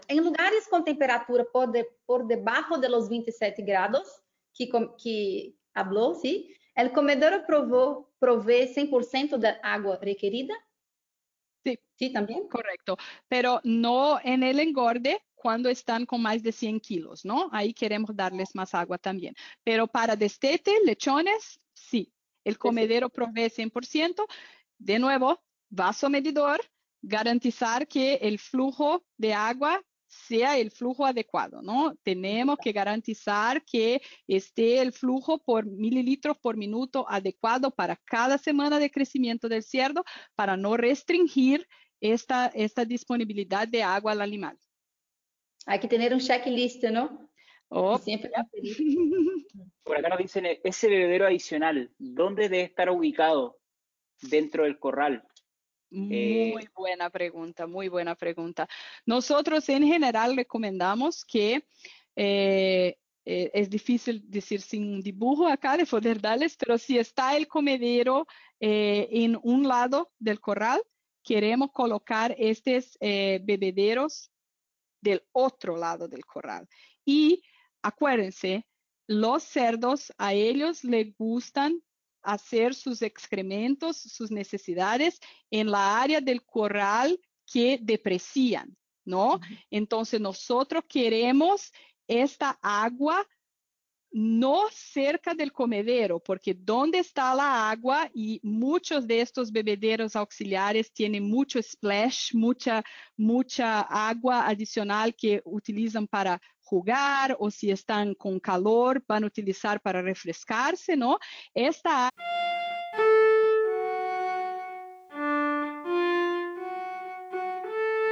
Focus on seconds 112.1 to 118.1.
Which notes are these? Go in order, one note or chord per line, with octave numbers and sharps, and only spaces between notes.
F5
A4
F#4
D4
F4
F#4
F#4
A4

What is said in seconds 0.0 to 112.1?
em lugares com temperatura por, de, por debaixo de los 27 grados, que, que habló, o comedor provou, provee 100% da água requerida? Sí, sí, también. Correcto, pero no en el engorde cuando están con más de 100 kilos, ¿no? Ahí queremos darles más agua también. Pero para destete, lechones, sí. El comedero provee 100%. De nuevo, vaso medidor, garantizar que el flujo de agua sea el flujo adecuado, ¿no? Tenemos que garantizar que esté el flujo por mililitros por minuto adecuado para cada semana de crecimiento del cerdo para no restringir esta, esta disponibilidad de agua al animal. Hay que tener un checklist, ¿no? Oh, Siempre Por acá nos dicen, ese bebedero adicional, ¿dónde debe estar ubicado dentro del corral? Muy Eh, buena pregunta, muy buena pregunta. Nosotros en general recomendamos que eh, eh, es difícil decir sin dibujo acá de poder darles, pero si está el comedero en un lado del corral, queremos colocar estos bebederos del otro lado del corral. Y acuérdense, los cerdos a ellos les gustan hacer sus excrementos, sus necesidades en la área del corral que deprecian, ¿no? Entonces nosotros queremos esta agua no cerca del comedero, porque donde está la agua y muchos de estos bebederos auxiliares tienen mucho splash, mucha, mucha agua adicional que utilizan para jugar o si están con calor van a utilizar para refrescarse, ¿no? Esta